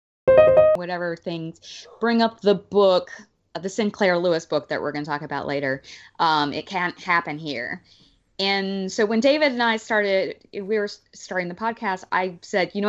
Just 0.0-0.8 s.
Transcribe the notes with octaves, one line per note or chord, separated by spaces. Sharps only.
C5
D#5
C5
D#5